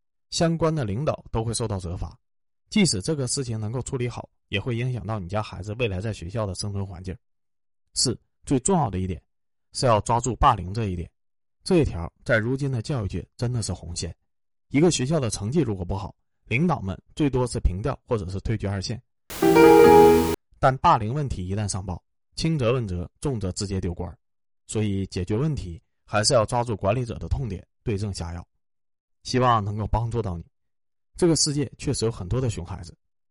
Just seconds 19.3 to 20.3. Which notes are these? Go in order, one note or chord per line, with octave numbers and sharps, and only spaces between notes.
E3 G4
A#4
G#4
A#4
E2 G#4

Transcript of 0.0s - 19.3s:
相关的领导都会受到责罚。即使这个事情能够处理好，也会影响到你家孩子未来在学校的生存环境。四，最重要的一点是要抓住霸凌这一点，这一条在如今的教育界真的是红线。一个学校的成绩如果不好，领导们最多是平调或者是退居二线。